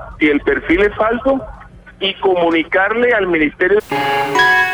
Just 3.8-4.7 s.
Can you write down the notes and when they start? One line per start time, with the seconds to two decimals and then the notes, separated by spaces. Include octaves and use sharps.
3.91 D3 G#4
4.35 F#4 B5 G#6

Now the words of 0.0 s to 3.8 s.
si el perfil es falso y comunicarle al Ministerio